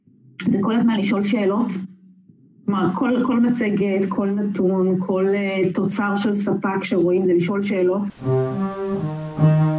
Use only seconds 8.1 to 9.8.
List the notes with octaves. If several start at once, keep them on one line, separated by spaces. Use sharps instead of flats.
C3
G3
D#3
D#3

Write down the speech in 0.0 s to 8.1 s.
זה כל הזמן לשאול שאלות, כלומר, כל, כל מצגת, כל נתון, כל uh, תוצר של ספק שרואים זה לשאול שאלות,